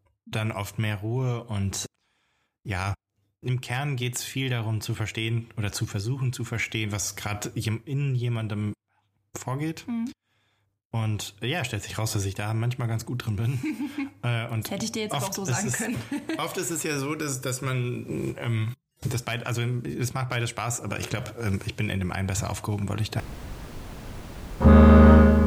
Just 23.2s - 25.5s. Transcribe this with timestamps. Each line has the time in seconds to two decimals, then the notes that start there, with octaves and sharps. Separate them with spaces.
24.62 D#2 G#3